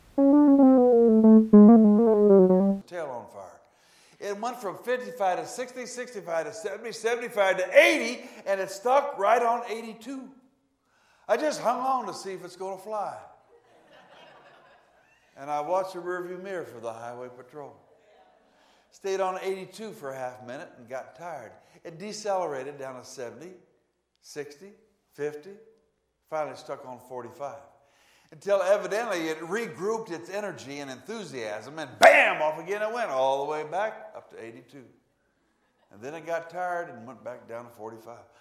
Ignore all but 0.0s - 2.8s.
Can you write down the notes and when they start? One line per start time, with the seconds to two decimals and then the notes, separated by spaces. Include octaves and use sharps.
0.18 C#4
0.33 D4
0.48 C#4
0.58 C#4
0.63 C4
0.78 B3
0.92 A#3
1.08 A3
1.23 A3
1.53 G#3
1.68 A#3
1.76 A3
1.84 G#3
1.99 A#3
2.07 A3
2.14 G#3
2.29 G3
2.39 F#3
2.49 F#3
2.60 G3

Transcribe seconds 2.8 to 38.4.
tail on fire. It went from 55 to 60, 65 to 70, 75 to 80, and it stuck right on 82. I just hung on to see if it's going to fly. And I watched the rearview mirror for the highway patrol. Stayed on 82 for a half minute and got tired. It decelerated down to 70, 60, 50, Finally stuck on 45. Until evidently it regrouped its energy and enthusiasm, and bam, off again it went, all the way back up to 82. And then it got tired and went back down to 45.